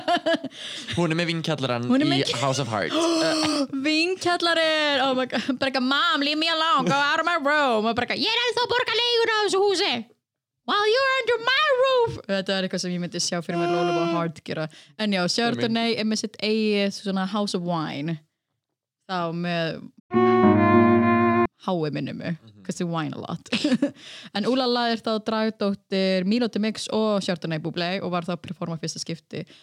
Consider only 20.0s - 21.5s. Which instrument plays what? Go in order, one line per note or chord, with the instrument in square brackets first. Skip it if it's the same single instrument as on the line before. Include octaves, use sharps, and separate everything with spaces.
[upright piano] A#2 [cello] F#4
[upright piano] G#2
[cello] F4
[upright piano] A#2
[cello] F4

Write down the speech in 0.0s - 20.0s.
Hún er með vinkjallaran í House of Heart Vinkjallarir, oh my god, bara eitthvað, mom, leave me alone, go out of my room, og bara eitthvað, ég er ennþá að borga leigur á þessu húsi, while you're under my roof. Þetta er eitthvað sem ég myndi sjá fyrir mér Lólum og Hard gera. En já, Chardonnay er með sitt eigi svona House of Wine, þá með